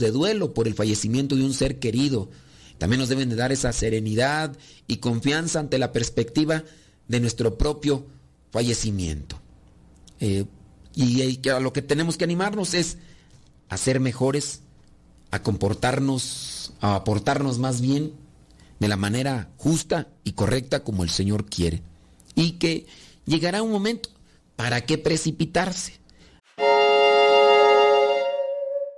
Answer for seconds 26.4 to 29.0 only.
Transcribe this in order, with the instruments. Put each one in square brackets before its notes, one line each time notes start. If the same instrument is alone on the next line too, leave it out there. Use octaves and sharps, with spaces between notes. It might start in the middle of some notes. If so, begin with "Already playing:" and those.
[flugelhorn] G#4 [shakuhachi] C#5 [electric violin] F5 A#5